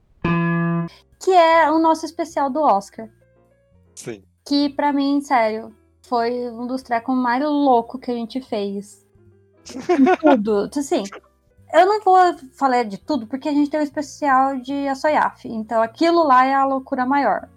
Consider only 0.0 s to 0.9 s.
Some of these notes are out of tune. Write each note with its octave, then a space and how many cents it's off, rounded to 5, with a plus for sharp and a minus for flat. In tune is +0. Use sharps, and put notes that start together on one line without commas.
E3 +40